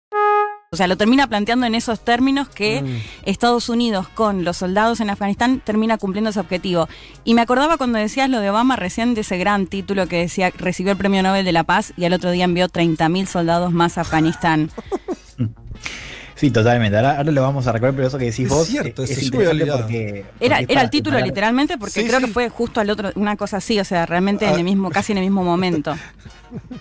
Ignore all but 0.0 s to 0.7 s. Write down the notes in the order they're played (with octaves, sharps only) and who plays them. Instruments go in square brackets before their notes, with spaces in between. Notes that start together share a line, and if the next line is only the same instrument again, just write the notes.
[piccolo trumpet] G#4